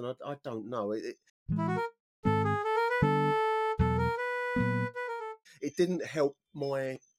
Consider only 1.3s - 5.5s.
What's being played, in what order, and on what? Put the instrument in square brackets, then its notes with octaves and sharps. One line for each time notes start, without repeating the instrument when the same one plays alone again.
[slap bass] A2 E3 G#3
[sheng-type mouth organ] E4
F#4
A#4
[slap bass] G#2 D#3 G#3 C4 [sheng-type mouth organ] A4
[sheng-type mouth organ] G#4
A4
A#4
B4
[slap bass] D3 G3 B3 D4 [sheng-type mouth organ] A4
[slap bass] E2 B2 F#3 [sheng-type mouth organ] A4
[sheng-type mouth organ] A#4
B4
[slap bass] A#2 F#3 B3
[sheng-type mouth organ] B4
A#4
A4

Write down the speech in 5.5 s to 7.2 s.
it didn't help my